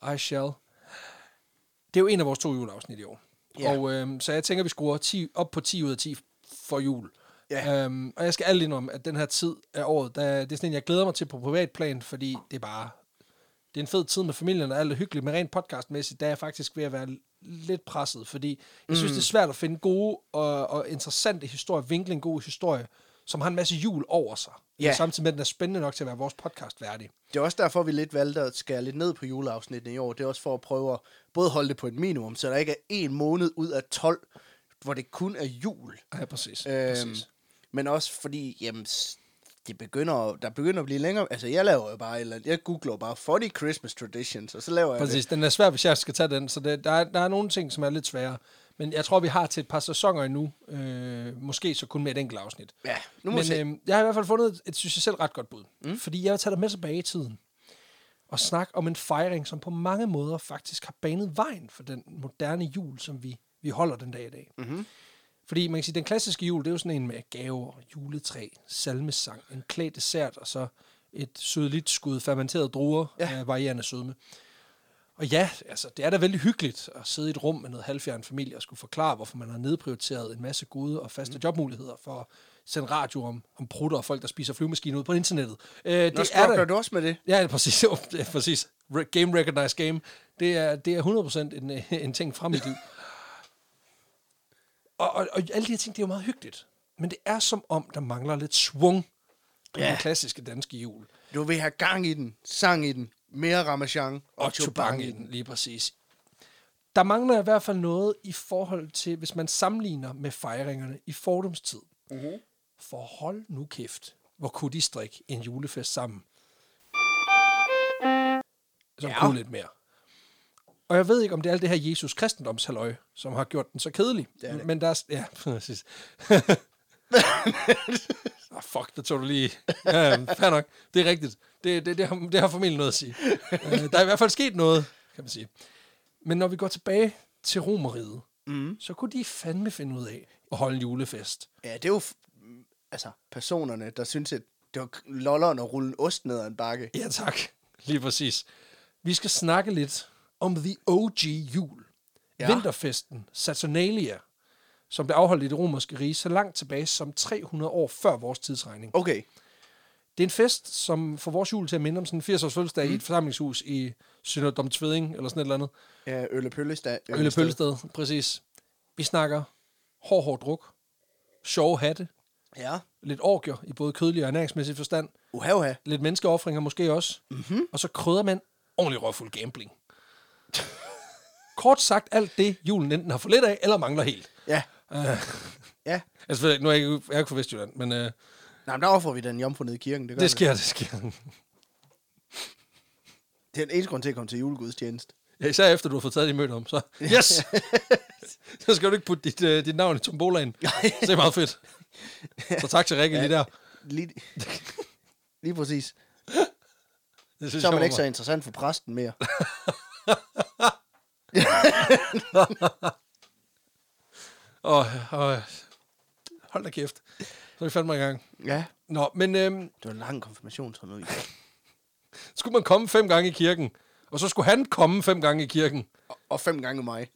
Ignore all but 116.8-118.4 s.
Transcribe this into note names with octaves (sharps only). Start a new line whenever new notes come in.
D6
G5 D6
C5
C4